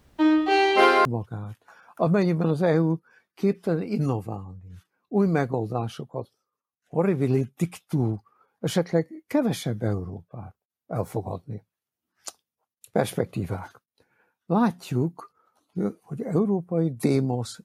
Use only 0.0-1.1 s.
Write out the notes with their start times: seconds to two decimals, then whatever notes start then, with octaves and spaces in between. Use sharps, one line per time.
0.19 D#4
0.48 G4
0.76 G#3 C4 F4 C5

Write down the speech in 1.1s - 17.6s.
magát, amennyiben az EU képtelen innoválni, új megoldásokat, horribili dictú, esetleg kevesebb Európát elfogadni. Perspektívák. Látjuk, hogy európai démosz